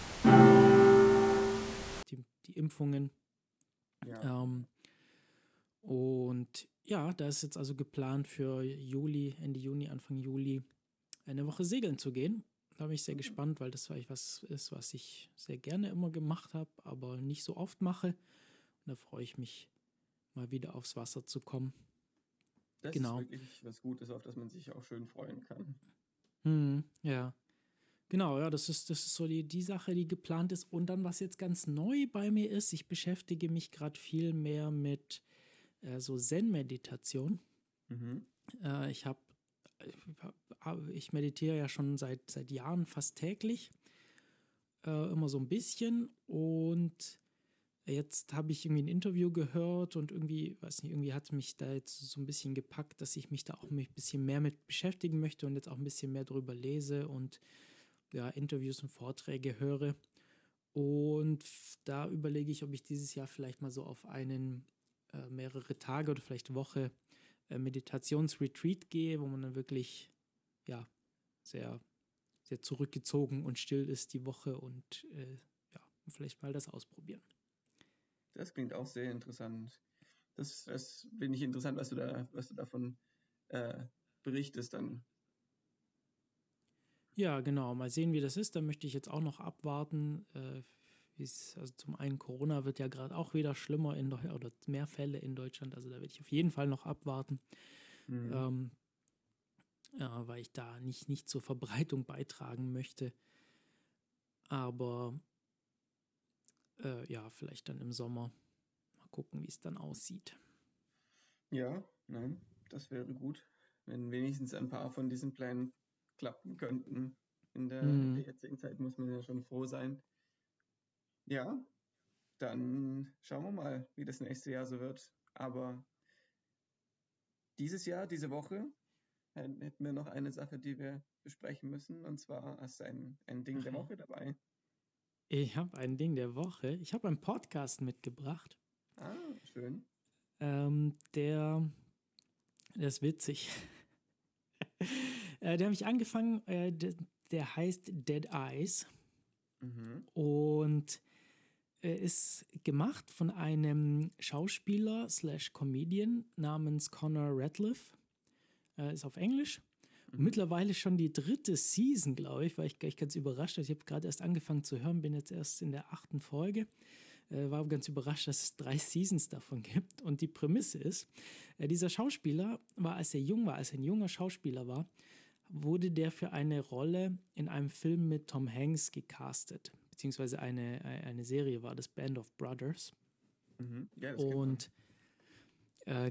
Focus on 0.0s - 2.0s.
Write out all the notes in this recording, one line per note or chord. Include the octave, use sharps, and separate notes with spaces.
A2 C3 G3